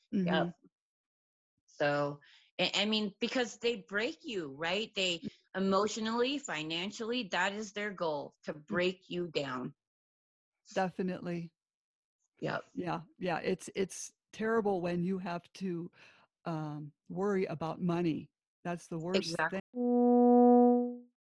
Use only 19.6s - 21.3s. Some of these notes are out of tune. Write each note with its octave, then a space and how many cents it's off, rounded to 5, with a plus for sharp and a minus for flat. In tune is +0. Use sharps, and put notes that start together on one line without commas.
B3 -25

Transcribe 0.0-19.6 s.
Mm-hmm. Yep. So, I mean, because they break you, right? They emotionally, financially, that is their goal to mm. break you down. Definitely. Yep. Yeah. Yeah. It's it's terrible when you have to um, worry about money. That's the worst exactly.